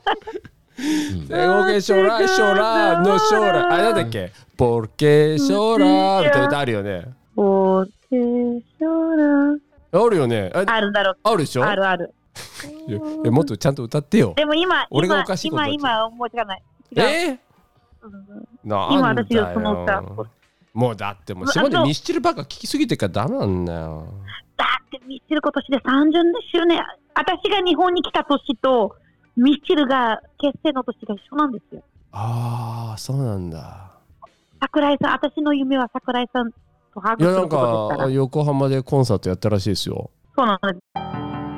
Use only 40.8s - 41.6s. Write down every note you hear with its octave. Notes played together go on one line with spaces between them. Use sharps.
E1 G5
D3
D3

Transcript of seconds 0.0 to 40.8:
Tengo que llorar, llorar, no llorar あれなんだっけあ るよね.あるよねああるだろう。あるでしょあるある。もっとちゃんと歌ってよ。でも今、今俺がおかしい今、に今、思いつかない。えう。ん今私がその歌。よ。もうだってもうあ下でのミスチルばっか聞きすぎてるからダメなんだよ。だってミスチル今年で30周年。私が日本に来た年と、ミスチルが結成の年が一緒なんですよ。ああそうなんだ。桜井さん、私の夢は桜井さんとハグするいやなんことですから。か横浜でコンサートやったらしいですよそうなんです。